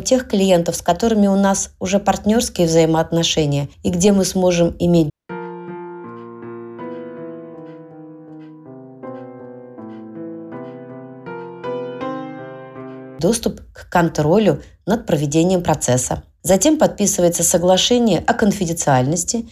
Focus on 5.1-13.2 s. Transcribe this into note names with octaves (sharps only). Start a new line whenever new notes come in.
F3 A#4
F3
A#2
A#2
E3 B3 B4
E3
D#3
D#3
D#3
C3
B2 C4 C5
B2
A2
E3
C3 B3 B4
C3
F3 A#4
C3 B3 B4
D#3 C4 C5
C3
C3